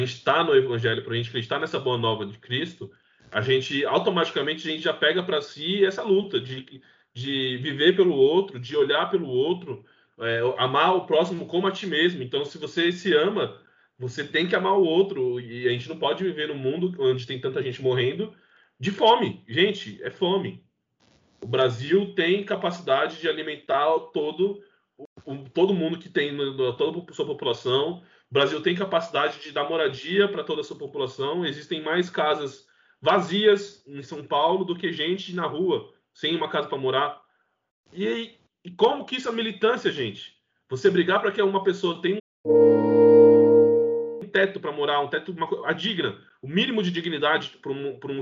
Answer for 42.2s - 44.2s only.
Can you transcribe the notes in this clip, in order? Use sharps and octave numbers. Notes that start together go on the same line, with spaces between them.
A2 D4 A#4